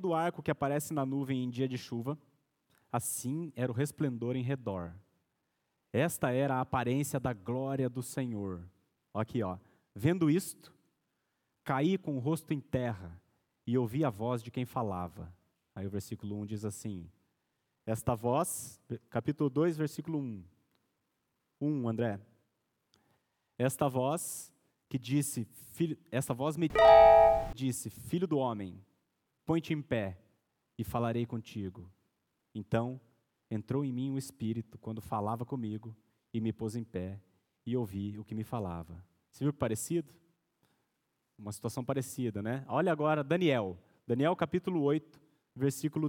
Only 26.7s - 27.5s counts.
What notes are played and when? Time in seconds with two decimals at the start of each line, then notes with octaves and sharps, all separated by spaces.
26.75 A4
26.79 E5
26.82 A#5
26.85 G5
26.88 G#5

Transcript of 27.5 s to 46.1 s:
disse: Filho do homem, põe-te em pé e falarei contigo. Então entrou em mim o Espírito quando falava comigo e me pôs em pé e ouvi o que me falava. Você viu que parecido? uma situação parecida, né? Olha agora Daniel, Daniel capítulo 8, versículo